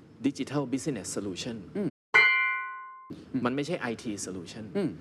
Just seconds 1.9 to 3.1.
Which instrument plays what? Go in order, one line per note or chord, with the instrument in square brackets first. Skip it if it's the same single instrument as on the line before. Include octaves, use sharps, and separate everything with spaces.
[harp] C6 F#6 B6 C7 D7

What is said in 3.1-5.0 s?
มันไม่ใช่ IT Solution